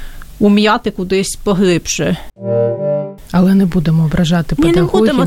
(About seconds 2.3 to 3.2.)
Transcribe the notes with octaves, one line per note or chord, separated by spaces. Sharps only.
A#2 G3
D3 G3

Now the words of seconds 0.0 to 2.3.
ум'яти кудись поглибше.